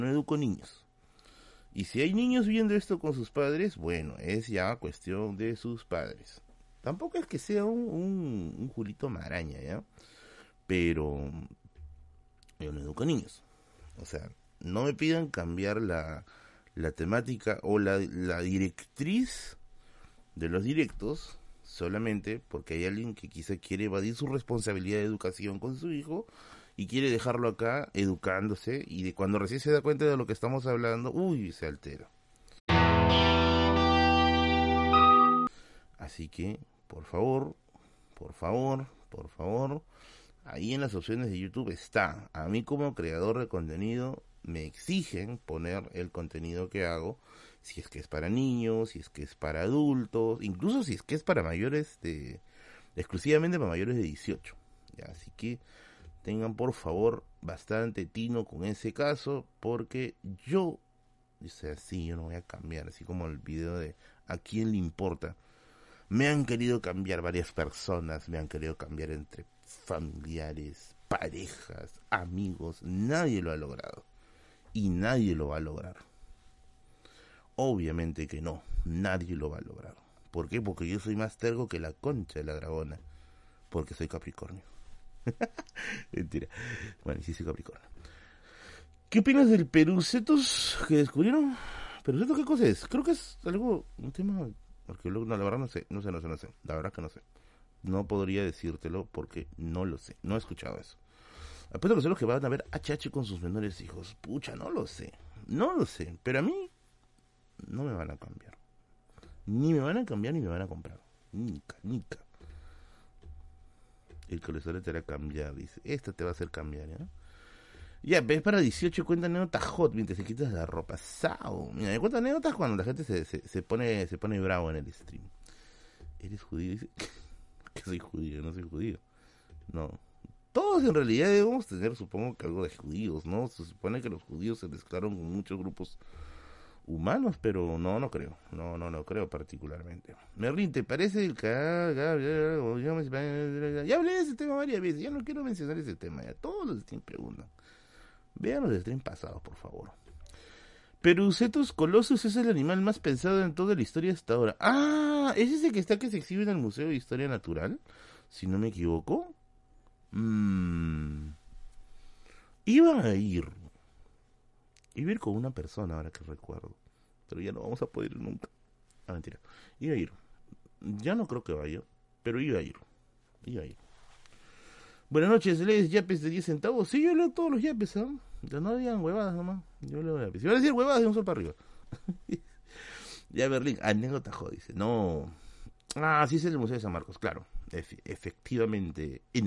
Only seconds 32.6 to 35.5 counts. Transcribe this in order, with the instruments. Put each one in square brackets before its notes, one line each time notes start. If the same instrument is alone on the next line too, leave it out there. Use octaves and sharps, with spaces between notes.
[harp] E2 [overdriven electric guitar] G#2
[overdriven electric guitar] G3
G4
[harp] D#6